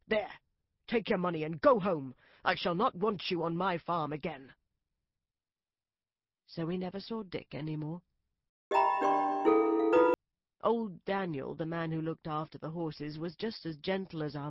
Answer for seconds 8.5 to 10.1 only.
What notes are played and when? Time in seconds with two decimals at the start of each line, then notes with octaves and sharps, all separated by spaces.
8.71 G4 D#5 E5 G5 A#5 B5
9.01 D4 G4 D5 G5 C6 C#6
9.45 E4 G#4 A4 F5
9.79 F5
9.92 D#4 F4 B4 A#5 B5 D#6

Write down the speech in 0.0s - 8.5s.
There, take your money and go home. I shall not want you on my farm again. So we never saw Dick any more.